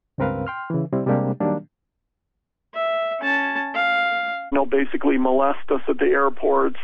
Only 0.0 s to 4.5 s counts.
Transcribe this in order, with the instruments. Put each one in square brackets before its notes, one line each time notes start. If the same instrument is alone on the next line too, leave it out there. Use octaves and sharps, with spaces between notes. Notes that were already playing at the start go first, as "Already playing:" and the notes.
[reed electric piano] C#2 G2 C4 A#4 B4 F5
G5 C6 F6
C#3 E3
C3 G3 C4 E4
C3 G3 G#3 A#3 D4 G4
D#3 F#3 G3 A#3 D4
[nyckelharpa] E5
C#4 A5
F5